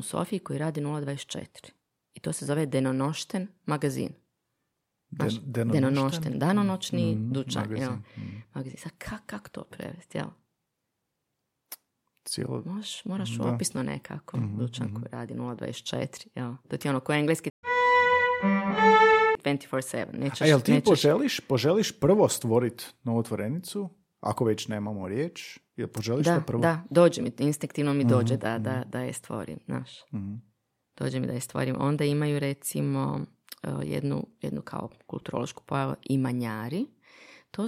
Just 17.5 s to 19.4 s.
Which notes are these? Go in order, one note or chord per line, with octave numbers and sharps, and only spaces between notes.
B4
G3
A4